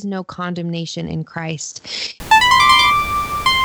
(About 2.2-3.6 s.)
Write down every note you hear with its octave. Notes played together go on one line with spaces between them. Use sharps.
A5
B5
C6
D6
C6
D6
C6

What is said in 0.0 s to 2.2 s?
no condemnation in Christ.